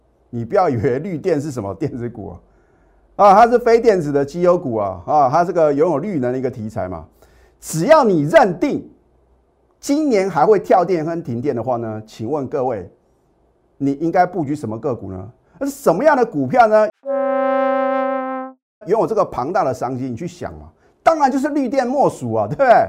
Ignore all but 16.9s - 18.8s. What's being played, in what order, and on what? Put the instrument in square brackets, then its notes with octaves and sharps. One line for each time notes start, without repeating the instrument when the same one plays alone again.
[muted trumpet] C4 [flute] C#5